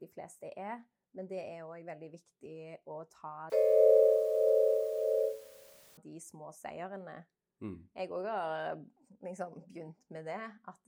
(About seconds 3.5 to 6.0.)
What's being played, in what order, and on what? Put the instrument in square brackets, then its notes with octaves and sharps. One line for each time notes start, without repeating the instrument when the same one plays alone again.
[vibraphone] A4 C5 C#5 D#5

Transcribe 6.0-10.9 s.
de små seirene. Mm. Jeg òg har liksom begynt med det. At